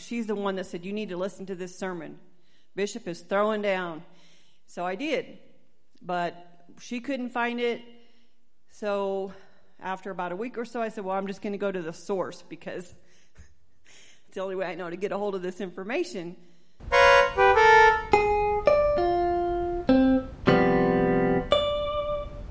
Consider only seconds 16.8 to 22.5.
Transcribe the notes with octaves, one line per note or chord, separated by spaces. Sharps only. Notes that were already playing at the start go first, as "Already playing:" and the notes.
B4 C#5 F5 A#5 C6 C#6
G4 B4
A4 A#4
G#4
D5
F4
C4
C3 F3 G3 B3
D5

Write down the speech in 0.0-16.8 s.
she's the one that said, you need to listen to this sermon. Bishop is throwing down. So I did. But she couldn't find it. So after about a week or so, I said, well, I'm just going to go to the source because it's the only way I know to get a hold of this information.